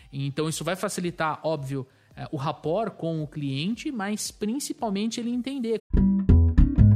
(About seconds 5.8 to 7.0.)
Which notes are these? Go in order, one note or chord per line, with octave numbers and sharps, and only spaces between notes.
G3 E4
E2
C#4 D#4
G#2 G#3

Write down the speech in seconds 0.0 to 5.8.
Então isso vai facilitar, óbvio, é, o rapport com o cliente, mas principalmente ele entender